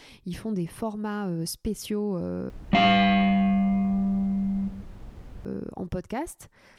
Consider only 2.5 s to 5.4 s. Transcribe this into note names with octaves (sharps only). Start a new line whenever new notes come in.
G3 F5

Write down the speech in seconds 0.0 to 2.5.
ils font des formats spéciaux